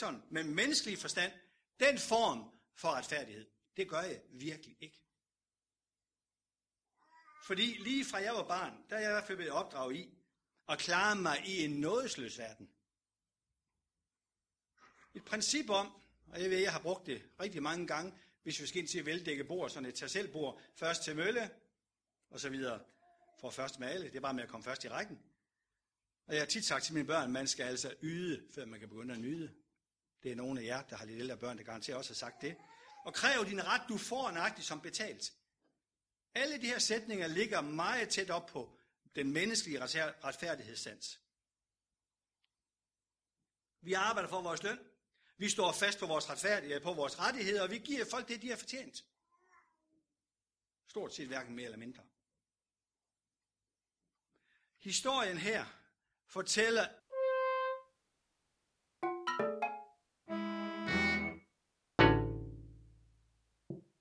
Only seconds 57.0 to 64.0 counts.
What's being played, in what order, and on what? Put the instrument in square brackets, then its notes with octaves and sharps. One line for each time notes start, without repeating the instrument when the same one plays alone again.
[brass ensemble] C5
[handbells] F4 F#5
B5 E6 F6 A#6
A3 G#4 A4 D5
F5 G#5
[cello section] G#3 [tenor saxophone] E4
[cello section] E2 G3 G#3 [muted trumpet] F#4 [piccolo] C#7
[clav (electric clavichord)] A1 D3 C#4 F#4 B4 C#5